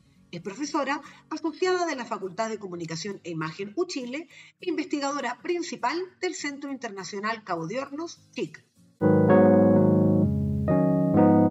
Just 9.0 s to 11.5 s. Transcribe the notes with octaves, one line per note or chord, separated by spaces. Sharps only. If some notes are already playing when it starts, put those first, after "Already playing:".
Already playing: G#2 D#3 F#3 B4
G#2 F#3 B3 C#5
G#2 D#3 F#3 A#3
F2 C#3 G#3
D#3 F#3 C#4 D#5
G#2 F3 B3 D#4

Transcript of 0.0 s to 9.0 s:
Es profesora asociada de la Facultad de Comunicación e Imagen UChile e investigadora principal del Centro Internacional Cabo de Hornos, CIC.